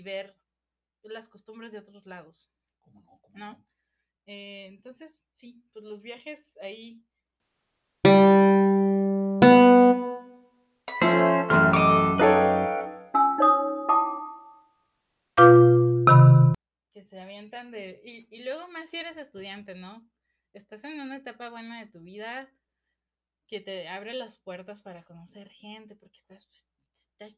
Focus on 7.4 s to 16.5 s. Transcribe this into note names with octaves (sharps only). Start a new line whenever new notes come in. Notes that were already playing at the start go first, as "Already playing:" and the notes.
G3
B3
B5
F3 A3 C#4 C5
A1 F#2 C6 F6
A4 D#5 D6
D#4 A4 B4 C#5 F5 G5
C#4 F4 G#5 E6
D#4 C#5 D#6
E4 G5 A5 D6 D#6
B2 F4 B4 F5 D6 G6
C3 D#3 B5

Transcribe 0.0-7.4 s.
ver las costumbres de otros lados. ¿Cómo no? ¿No? Eh, entonces, sí, pues los viajes ahí